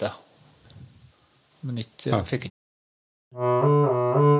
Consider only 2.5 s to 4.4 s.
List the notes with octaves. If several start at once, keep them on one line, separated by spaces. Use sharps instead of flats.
B2
D3
B2
D3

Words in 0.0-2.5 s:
til. Men ikke, jeg fikk